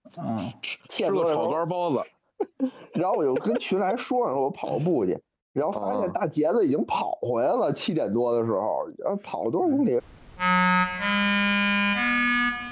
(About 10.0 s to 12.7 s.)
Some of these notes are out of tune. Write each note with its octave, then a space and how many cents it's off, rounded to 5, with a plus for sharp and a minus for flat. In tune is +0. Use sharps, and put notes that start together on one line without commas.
F#3 -30
G#3 -45
B3 -30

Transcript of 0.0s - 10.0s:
嗯，吃个炒肝包子。然后我就跟群来说呢，说我跑个步去。然后发现大杰子已经跑回来了，七点多的时候，呃，跑了多少公里？